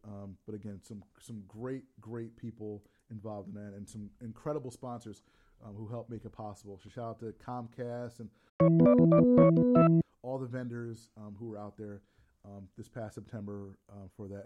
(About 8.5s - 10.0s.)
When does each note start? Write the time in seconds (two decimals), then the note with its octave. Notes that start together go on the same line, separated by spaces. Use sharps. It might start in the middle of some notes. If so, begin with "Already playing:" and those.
8.60 E3 C#5
8.80 B3
8.86 D5
8.98 E3
9.12 D5
9.18 B3
9.37 E3 C#5
9.57 B3
9.75 E3 E5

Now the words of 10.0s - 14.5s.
all the vendors um, who were out there um, this past September uh, for that.